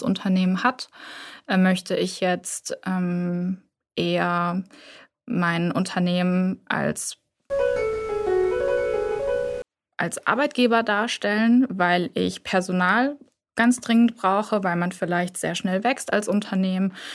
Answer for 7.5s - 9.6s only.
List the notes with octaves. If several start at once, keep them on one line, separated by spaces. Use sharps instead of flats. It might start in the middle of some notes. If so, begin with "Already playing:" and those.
Already playing: C#5
B4
A4
A4
G#4
F#4
A4
B4
C#5
B4
A4
G#4
G#4
C#5
B4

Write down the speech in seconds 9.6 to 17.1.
als Arbeitgeber darstellen, weil ich Personal ganz dringend brauche, weil man vielleicht sehr schnell wächst als Unternehmen